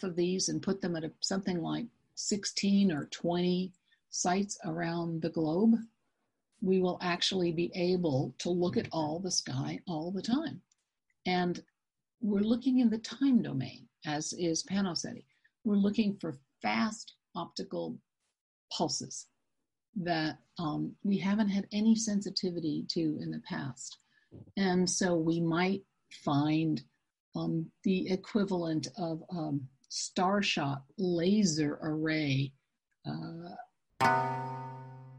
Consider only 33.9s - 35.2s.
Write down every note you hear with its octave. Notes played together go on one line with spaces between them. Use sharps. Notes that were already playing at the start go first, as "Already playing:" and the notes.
C3 B3